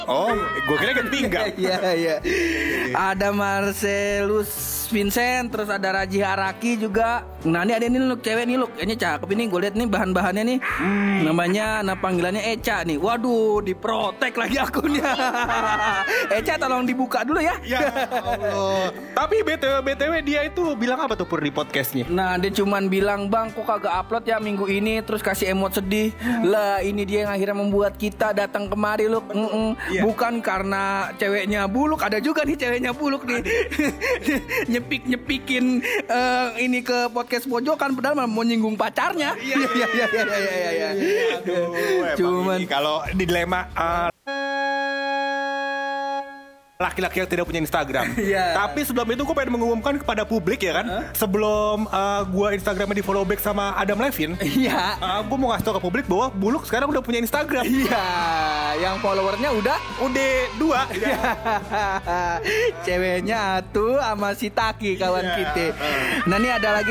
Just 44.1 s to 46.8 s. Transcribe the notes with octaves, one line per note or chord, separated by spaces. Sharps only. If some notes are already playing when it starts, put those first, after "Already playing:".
C#4 G#5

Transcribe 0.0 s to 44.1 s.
Oh, gue kira kan pinggang. Iya iya. Ada Marcelus Vincent, terus ada Raji Haraki juga. Nah ini ada ini look cewek nih look, ini cakep ini gue lihat nih bahan-bahannya nih. Namanya, nama panggilannya Eca nih. Waduh, diprotek lagi akunnya. Eca tolong dibuka dulu ya. Ya Allah. Tapi BTW BTW dia itu bilang apa tuh pur di podcastnya? Nah dia cuman bilang bang kok kagak upload ya minggu ini Terus kasih emot sedih Lah ini dia yang akhirnya membuat kita datang kemari loh Mm-mm. Iya. Bukan karena ceweknya buluk Ada juga nih ceweknya buluk nih Nyepik-nyepikin eh, ini ke podcast pojokan Padahal mau nyinggung pacarnya Iya iya iya iya iya iya iya emang Cuman kalau di dilema uh,